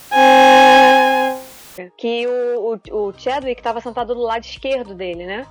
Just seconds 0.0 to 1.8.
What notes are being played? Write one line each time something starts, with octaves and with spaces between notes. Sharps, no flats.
C4 G#5